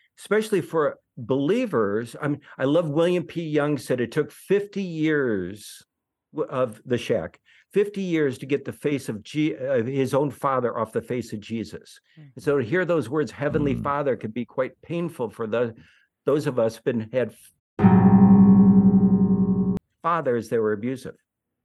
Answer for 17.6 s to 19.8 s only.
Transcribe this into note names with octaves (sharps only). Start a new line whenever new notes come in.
A#1 G#2 C3 F#3 G3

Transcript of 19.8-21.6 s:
fathers that were abusive.